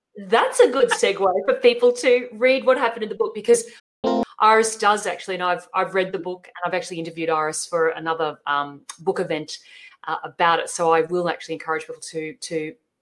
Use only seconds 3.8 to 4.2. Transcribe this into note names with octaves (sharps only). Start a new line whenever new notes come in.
A3 C4 F4 A#4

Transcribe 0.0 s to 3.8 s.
That's a good segue for people to read what happened in the book because